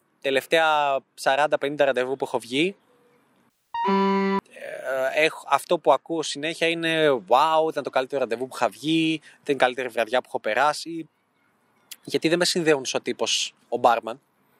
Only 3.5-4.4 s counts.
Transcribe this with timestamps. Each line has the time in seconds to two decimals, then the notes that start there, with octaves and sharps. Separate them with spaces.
3.74 A#5
3.84 G3 B5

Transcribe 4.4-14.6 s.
ε, έχω, αυτό που ακούω συνέχεια είναι Wow, ήταν το καλύτερο ραντεβού που είχα βγει, ήταν η καλύτερη βραδιά που έχω περάσει. Γιατί δεν με συνδέουν στο τύπος ο μπάρμαν.